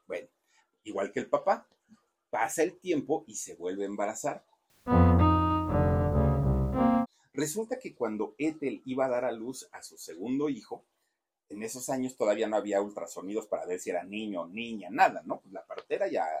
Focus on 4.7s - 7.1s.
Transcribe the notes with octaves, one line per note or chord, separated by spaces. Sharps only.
F2 B3
D#4
F1 D3
D2 C#3
C2
A#3 C4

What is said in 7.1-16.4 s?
Resulta que cuando Ethel iba a dar a luz a su segundo hijo, en esos años todavía no había ultrasonidos para ver si era niño o niña, nada, ¿no? Pues la partera ya